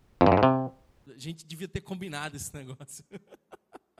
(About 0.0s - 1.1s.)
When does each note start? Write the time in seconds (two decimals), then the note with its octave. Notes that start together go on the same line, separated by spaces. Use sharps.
0.21 F2
0.26 G2
0.32 F#2
0.37 G#2
0.43 C3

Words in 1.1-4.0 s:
a gente devia ter combinado esse negócio.